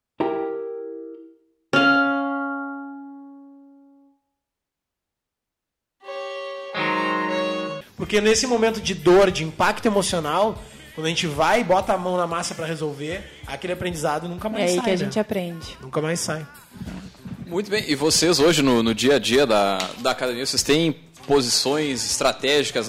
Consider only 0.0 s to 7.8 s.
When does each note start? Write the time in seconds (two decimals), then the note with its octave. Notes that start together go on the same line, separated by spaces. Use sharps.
0.20 E4 G4 A#4 A#5
1.73 C#4 F5
6.03 G4 C#5
6.75 D#3 F#3 G#3 C5 A#5
7.28 C#5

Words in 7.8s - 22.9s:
porque nesse momento de dor, de impacto emocional, quando a gente vai e bota a mão na massa para resolver, aquele aprendizado nunca É mais aí sai. que a né? gente aprende. Nunca mais sai. Muito bem. E vocês hoje, no, no dia a dia da, da academia, vocês têm posições estratégicas?